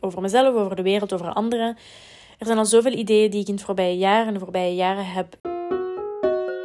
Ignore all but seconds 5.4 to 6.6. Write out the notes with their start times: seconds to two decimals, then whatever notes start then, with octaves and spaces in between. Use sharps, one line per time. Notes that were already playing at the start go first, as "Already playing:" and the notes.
5.45 F4 A#4
5.70 F#4 A#4
5.97 G#4 A#4
6.23 F#4 D#5
6.48 C5